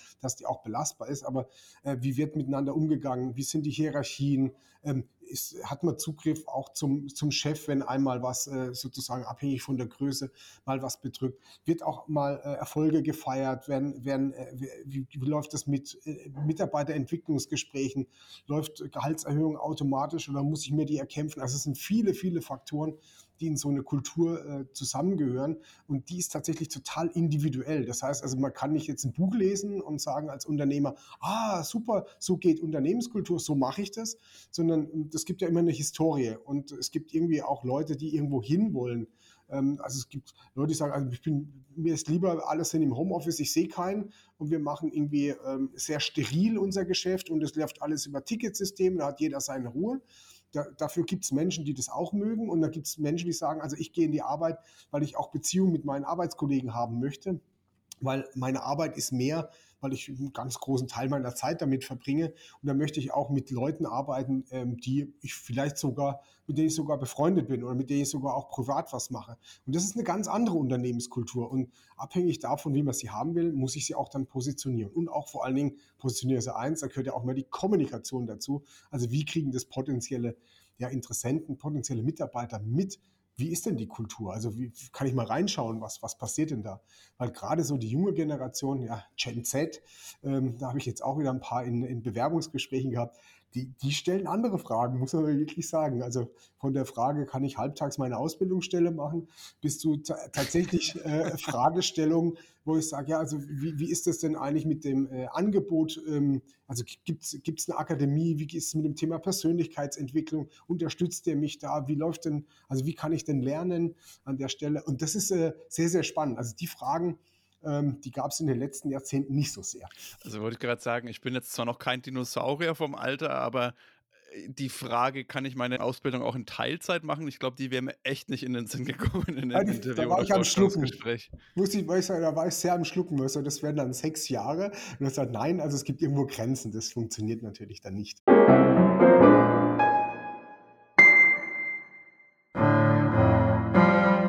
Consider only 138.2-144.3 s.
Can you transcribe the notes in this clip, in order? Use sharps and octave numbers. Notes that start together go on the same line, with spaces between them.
G#3 A#3 C#4 G4
C2 C4 E5 F#5
F#2
F3 A#3 C4 A#4 C5
A#1 G#3 D4 B4 D6
G#5
C7
A2 D3
F2 A2
F3 G3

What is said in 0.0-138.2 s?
dass die auch belastbar ist. Aber äh, wie wird miteinander umgegangen? Wie sind die Hierarchien? Ähm, ist, hat man Zugriff auch zum, zum Chef, wenn einmal was äh, sozusagen abhängig von der Größe mal was bedrückt? Wird auch mal äh, Erfolge gefeiert? Werden, werden, äh, wie, wie, läuft das mit äh, Mitarbeiterentwicklungsgesprächen? Läuft Gehaltserhöhung automatisch oder muss ich mir die erkämpfen? Also es sind viele, viele Faktoren, die in so eine Kultur äh, zusammengehören. Und die ist tatsächlich total individuell. Das heißt also, man kann nicht jetzt ein Buch lesen und sagen als Unternehmer, ah, super, so geht Unternehmenskultur, so mache ich das, sondern es gibt ja immer eine Historie und es gibt irgendwie auch Leute, die irgendwo hinwollen. Ähm, also es gibt Leute, die sagen, also ich bin, mir ist lieber, alles sind im Homeoffice, ich sehe keinen und wir machen irgendwie ähm, sehr steril unser Geschäft und es läuft alles über Ticketsystem, da hat jeder seine Ruhe. Da, dafür gibt es Menschen, die das auch mögen und da gibt es Menschen, die sagen, also ich gehe in die Arbeit, weil ich auch Beziehungen mit meinen Arbeitskollegen haben möchte weil meine Arbeit ist mehr, weil ich einen ganz großen Teil meiner Zeit damit verbringe. Und da möchte ich auch mit Leuten arbeiten, ähm, die ich vielleicht sogar, mit denen ich sogar befreundet bin oder mit denen ich sogar auch privat was mache. Und das ist eine ganz andere Unternehmenskultur. Und abhängig davon, wie man sie haben will, muss ich sie auch dann positionieren. Und auch vor allen Dingen positioniere sie eins, da gehört ja auch mal die Kommunikation dazu. Also wie kriegen das potenzielle ja, Interessenten, potenzielle Mitarbeiter mit, wie ist denn die Kultur? Also wie kann ich mal reinschauen, was, was passiert denn da? Weil gerade so die junge Generation, ja, Gen Z, ähm, da habe ich jetzt auch wieder ein paar in, in Bewerbungsgesprächen gehabt, die, die stellen andere Fragen, muss man wirklich sagen. Also von der Frage, kann ich halbtags meine Ausbildungsstelle machen, bis zu tatsächlich äh, Fragestellungen, wo ich sage, ja, also wie, wie ist das denn eigentlich mit dem äh, Angebot? Ähm, also gibt es eine Akademie? Wie ist es mit dem Thema Persönlichkeitsentwicklung? Unterstützt der mich da? Wie läuft denn, also wie kann ich denn lernen an der Stelle? Und das ist äh, sehr, sehr spannend. Also die Fragen, ähm, die gab es in den letzten Jahrzehnten nicht so sehr. Also wollte ich gerade sagen, ich bin jetzt zwar noch kein Dinosaurier vom Alter, aber die Frage, kann ich meine Ausbildung auch in Teilzeit machen? Ich glaube, die wäre mir echt nicht in den Sinn gekommen in dem Interview da war ich am Schlucken. Muss ich, weil ich sagen, da war ich sehr am Schlucken. Also das wären dann sechs Jahre. Und er sagt, nein, also es gibt irgendwo Grenzen. Das funktioniert natürlich dann nicht.